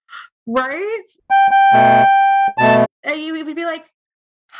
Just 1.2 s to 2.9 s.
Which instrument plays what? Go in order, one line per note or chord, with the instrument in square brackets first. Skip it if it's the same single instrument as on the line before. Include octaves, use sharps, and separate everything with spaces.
[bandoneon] G5
G5
B2 A3
B2 A3 A5